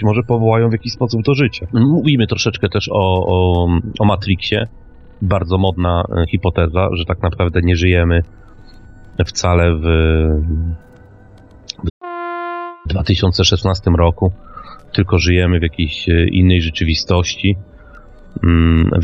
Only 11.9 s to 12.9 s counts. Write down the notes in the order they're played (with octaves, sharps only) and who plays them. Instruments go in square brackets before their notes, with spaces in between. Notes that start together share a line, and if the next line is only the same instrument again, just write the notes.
[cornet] F4